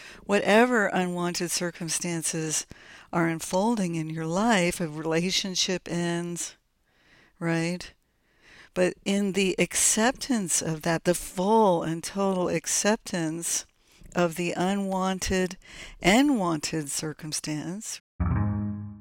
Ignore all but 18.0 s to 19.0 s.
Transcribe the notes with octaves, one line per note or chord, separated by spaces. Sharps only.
F2
E2
C3
G#2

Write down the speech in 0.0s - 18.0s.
whatever unwanted circumstances are unfolding in your life, a relationship ends, right? But in the acceptance of that, the full and total acceptance of the unwanted and wanted circumstance,